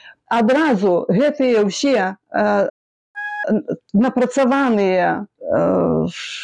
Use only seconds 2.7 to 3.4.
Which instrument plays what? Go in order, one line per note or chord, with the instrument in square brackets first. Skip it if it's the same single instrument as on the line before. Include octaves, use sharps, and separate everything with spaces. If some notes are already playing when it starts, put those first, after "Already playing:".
[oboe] G#5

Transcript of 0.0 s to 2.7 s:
Адразу гэтыя ўсе